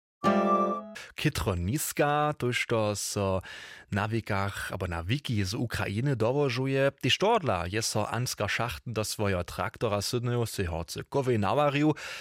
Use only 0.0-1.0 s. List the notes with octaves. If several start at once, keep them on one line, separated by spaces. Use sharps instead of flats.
F2 G3 G#3 F4 E5 D6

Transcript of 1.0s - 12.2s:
kitro niska, toż to so na wikach, albo na wiki z Ukrainy dowożuje. Tyż todla jest so Anska Schachten do swojego traktora sydneju si horce kowej nawarił